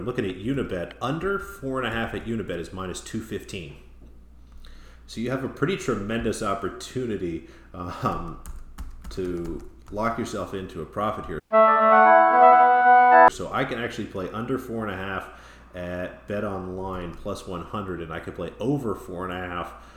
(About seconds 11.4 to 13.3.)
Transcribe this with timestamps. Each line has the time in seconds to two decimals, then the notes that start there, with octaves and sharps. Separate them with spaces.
11.52 A3 E5
11.67 D5
11.79 A3 E5
11.92 F#5
12.05 E4
12.32 B3 F#5
12.42 E5
12.51 F#5
12.58 B3
12.84 B3
13.11 E4 A5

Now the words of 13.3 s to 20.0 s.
So I can actually play under four and a half at Bet Online plus 100, and I could play over four and a half